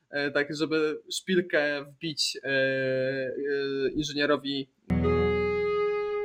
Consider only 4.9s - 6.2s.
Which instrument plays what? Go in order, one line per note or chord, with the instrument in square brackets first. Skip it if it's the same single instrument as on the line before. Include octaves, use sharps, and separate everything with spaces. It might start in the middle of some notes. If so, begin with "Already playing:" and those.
Already playing: [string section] E2 B2 F#3
[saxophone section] G#4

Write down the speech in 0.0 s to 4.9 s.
tak, żeby szpilkę wbić inżynierowi